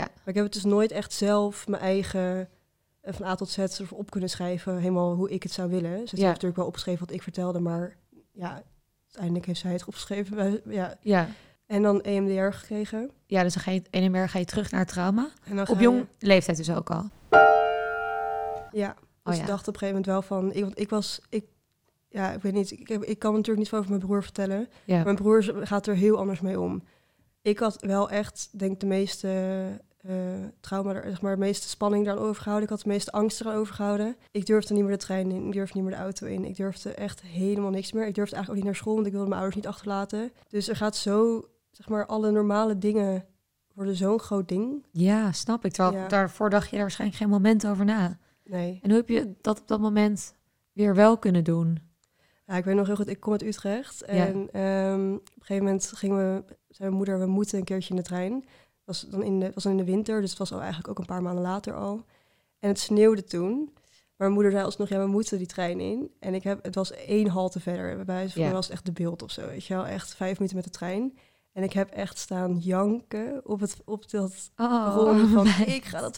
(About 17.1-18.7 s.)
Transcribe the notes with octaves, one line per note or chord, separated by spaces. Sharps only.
A4 D#5 F5 G5 F6